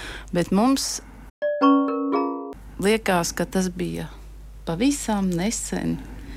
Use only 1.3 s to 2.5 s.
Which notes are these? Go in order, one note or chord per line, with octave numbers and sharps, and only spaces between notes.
D5
C#4 B4 A#5 C#6
A#4
F4 G#4 F5 A#5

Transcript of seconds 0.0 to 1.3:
Bet mums